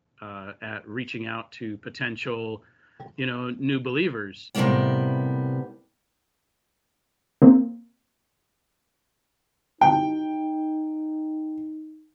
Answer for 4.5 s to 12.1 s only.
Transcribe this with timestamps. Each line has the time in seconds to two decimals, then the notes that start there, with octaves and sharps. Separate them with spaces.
4.55 A2 C3 E3 G3 A#3 B3
7.42 A#3 C4
9.81 D#4 G5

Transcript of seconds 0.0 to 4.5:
uh, at reaching out to potential, you know, new believers.